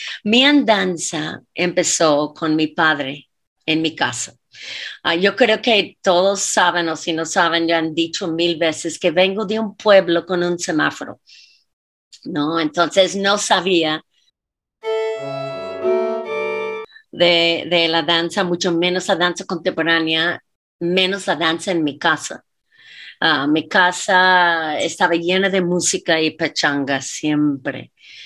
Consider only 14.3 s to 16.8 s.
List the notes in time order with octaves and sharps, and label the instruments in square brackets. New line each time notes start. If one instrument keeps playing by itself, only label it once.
[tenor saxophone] A4 [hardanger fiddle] E5
[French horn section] C#3 [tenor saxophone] C#4
[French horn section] F#2 D3 G3
[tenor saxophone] A3 [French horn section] A#3 [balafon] F#4 [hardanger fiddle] A#4
[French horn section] B2 G3 D5 [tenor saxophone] A4 [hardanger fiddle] A#4 D6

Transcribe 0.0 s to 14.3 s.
Mi andanza empezó con mi padre en mi casa. Uh, yo creo que todos saben, o si no saben, ya han dicho mil veces que vengo de un pueblo con un semáforo. ¿no? Entonces no sabía